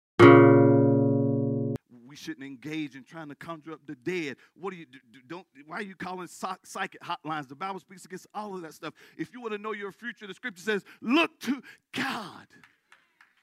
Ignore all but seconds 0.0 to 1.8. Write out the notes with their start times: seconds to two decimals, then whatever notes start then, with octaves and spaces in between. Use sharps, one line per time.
0.19 A#2 C#3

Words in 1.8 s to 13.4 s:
We shouldn't engage in trying to conjure up the dead. What do you do? Don't? Why are you calling psychic hotlines? The Bible speaks against all of that stuff. If you want to know your future, the Scripture says, "Look to God."